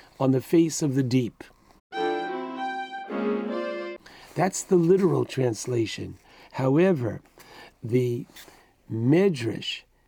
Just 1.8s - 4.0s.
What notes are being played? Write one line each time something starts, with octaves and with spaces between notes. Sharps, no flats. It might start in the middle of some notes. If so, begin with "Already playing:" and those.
F3 D4 E4 A4 G5
C4 E4 F#4
G5
G#3 A#3 C4 C#4 F4 G#4
F4 C5 D5